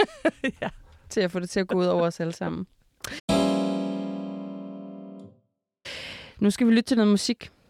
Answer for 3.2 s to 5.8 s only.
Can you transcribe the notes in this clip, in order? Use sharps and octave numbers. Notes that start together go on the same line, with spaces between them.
E3 F3 G3 A#3 C#4 E4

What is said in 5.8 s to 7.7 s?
Nu skal vi lytte til noget musik.